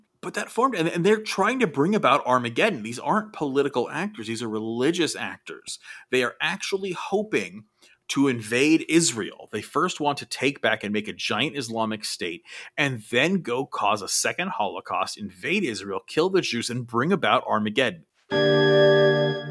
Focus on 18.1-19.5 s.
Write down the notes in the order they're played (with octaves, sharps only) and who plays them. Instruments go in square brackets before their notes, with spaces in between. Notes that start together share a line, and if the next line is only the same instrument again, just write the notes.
[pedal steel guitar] D3 A#3 D4 [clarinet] G4 [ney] D5 [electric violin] G#6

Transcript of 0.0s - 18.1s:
but that formed, and, and they're trying to bring about Armageddon. These aren't political actors, these are religious actors. They are actually hoping to invade Israel. They first want to take back and make a giant Islamic state and then go cause a second Holocaust, invade Israel, kill the Jews, and bring about Armageddon.